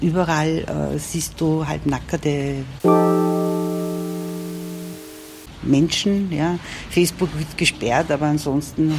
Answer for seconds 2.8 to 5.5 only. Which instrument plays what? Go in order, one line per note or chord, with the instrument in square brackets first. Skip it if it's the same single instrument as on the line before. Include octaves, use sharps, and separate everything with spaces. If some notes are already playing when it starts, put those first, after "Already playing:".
[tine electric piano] F3 D6 [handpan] D#4 G4 A4